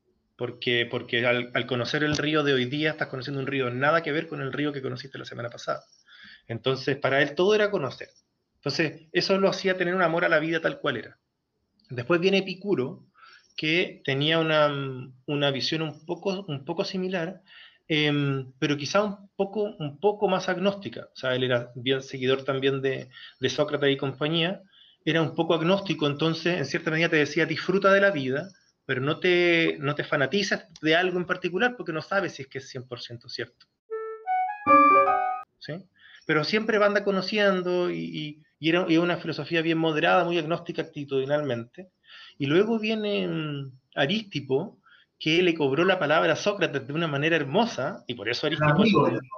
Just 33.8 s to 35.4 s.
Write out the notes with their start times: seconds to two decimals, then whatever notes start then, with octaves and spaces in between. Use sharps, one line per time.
33.91 A4
34.27 F#5
34.48 G#5
34.66 C#4 D4 C#5 D6
34.90 G4 C#5
35.06 D#5 F#5 G5 D#6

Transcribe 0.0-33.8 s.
porque, porque al, conocer el río de hoy día estás conociendo un río nada que ver con el río que conociste la semana pasada. Entonces, para él todo era conocer. Entonces, eso lo hacía tener un amor a la vida tal cual era. Después viene Epicuro, que tenía una, una visión un poco, un poco similar, Em, pero quizá un poco, un poco más agnóstica. O sea, él era bien seguidor también de, de Sócrates y compañía, era un poco agnóstico, entonces en cierta medida te decía, disfruta de la vida, pero no te, no te fanatizas de algo en particular porque no sabes si es que es 100% cierto.